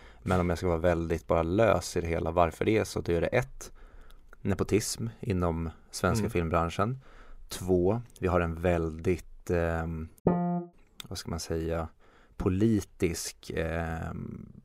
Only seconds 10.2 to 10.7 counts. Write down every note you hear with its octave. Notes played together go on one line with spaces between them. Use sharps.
F3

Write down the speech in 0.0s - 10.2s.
Men om jag ska vara väldigt bara lös i det hela varför det är så, då är det ett nepotism inom svenska Mm. filmbranschen. Två, vi har en väldigt, eh,